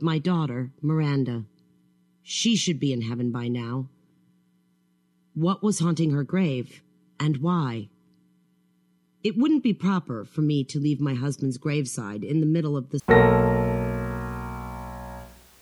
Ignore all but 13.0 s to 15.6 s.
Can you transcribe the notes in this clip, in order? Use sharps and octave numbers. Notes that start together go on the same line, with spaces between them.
B1 A#3 A4 A#6